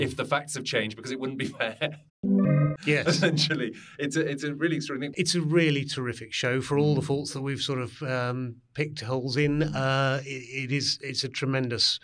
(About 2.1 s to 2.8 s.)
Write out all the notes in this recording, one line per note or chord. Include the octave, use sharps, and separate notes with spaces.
G3 B3
D5
D3 C5 D#5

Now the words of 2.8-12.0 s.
Yes. essentially, it's a it's a really extraordinary. It's a really terrific show for all the faults that we've sort of um, picked holes in. Uh, it, it is it's a tremendous.